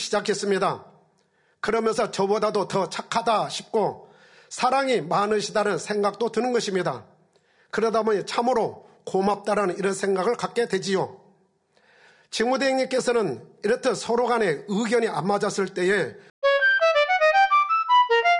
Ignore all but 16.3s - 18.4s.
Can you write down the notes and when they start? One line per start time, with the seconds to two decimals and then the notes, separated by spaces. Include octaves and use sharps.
16.43 C#5
16.61 G6
16.81 E5
16.94 D5
17.08 F#5
17.20 D#5
17.33 G5
17.50 D6
17.69 E6
17.88 B5
18.09 A#4
18.24 F5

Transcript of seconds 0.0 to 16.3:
시작했습니다. 그러면서 저보다도 더 착하다 싶고 사랑이 많으시다는 생각도 드는 것입니다. 그러다 보니 참으로 고맙다라는 이런 생각을 갖게 되지요. 직무대행님께서는 이렇듯 서로 간에 의견이 안 맞았을 때에